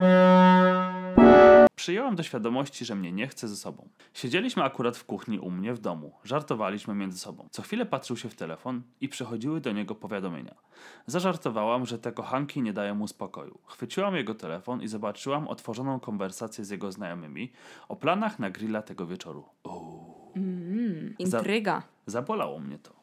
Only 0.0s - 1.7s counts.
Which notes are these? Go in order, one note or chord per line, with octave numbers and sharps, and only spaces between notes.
F#3
A#3 D4 F#4 G#4 E5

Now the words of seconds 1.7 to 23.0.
Przyjąłem do świadomości, że mnie nie chce ze sobą. Siedzieliśmy akurat w kuchni u mnie w domu. Żartowaliśmy między sobą. Co chwilę patrzył się w telefon i przychodziły do niego powiadomienia. Zażartowałam, że te kochanki nie dają mu spokoju. Chwyciłam jego telefon i zobaczyłam otworzoną konwersację z jego znajomymi o planach na grilla tego wieczoru. Intryga. Zabolało mnie to.